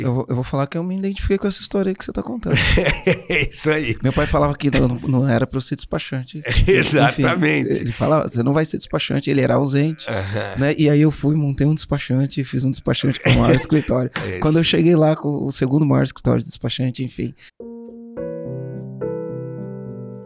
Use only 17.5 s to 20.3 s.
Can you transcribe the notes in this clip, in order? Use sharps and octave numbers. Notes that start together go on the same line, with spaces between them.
A#3
A#3
E3 B4 C#5
C3
G3
E3 A4 B4
C3
G3
B2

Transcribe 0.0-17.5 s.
Eu, eu vou- eu vou falar que eu me identifiquei com essa história aí que você tá contando. é isso aí. Meu pai falava que não, não era para eu ser despachante. Exatamente. Enfim, ele falava, você não vai ser despachante, ele era ausente. Aham. Né? E aí eu fui, montei um despachante, fiz um despachante com o maior escritório. É Quando eu cheguei lá com o segundo maior escritório de despachante, enfim,